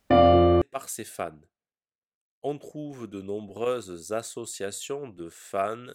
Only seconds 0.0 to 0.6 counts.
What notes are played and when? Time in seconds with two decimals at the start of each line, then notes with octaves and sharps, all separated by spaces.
0.10 F2 D5 F5
0.33 F3